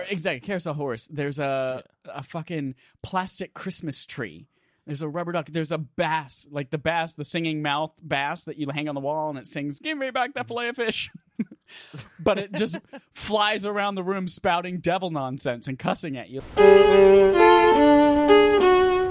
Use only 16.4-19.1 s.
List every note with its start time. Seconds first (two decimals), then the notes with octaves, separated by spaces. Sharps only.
16.57 G3 G#4
16.89 G3
17.36 F4 A4
17.75 D4
18.28 G#4
18.61 F#4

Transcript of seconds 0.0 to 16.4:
or exactly carousel horse. There's a a fucking plastic christmas tree. There's a rubber duck. There's a bass like the bass the singing mouth bass that you hang on the wall and it sings give me back that fillet of fish. But it just flies around the room spouting devil nonsense and cussing at you.